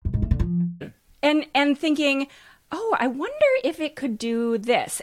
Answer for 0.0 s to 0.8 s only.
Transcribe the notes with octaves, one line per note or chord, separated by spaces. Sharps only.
F#2
G#2
A3
D3
F3